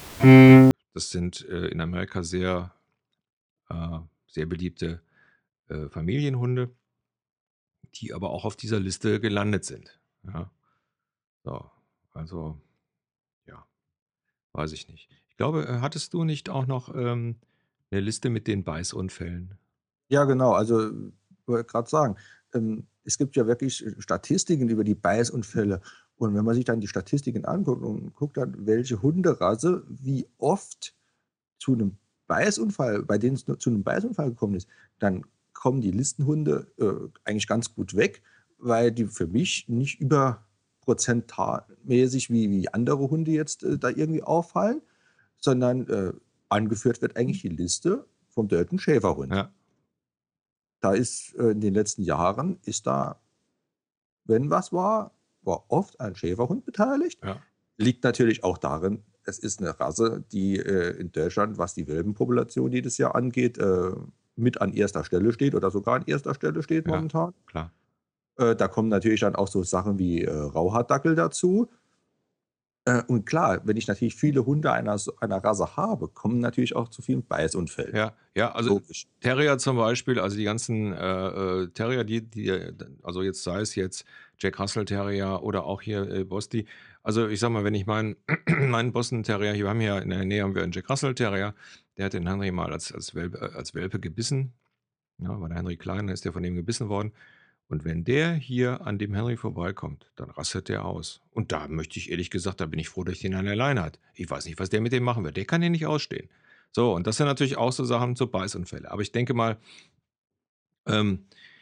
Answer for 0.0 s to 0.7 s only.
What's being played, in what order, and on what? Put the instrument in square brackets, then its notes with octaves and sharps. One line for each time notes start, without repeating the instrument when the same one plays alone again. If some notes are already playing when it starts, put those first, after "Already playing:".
[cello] C3